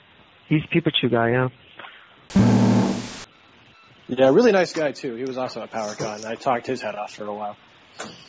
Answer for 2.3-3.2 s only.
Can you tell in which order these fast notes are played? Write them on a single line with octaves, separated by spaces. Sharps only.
G3 A#2 B3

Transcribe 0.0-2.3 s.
He's Pikachu guy, yeah.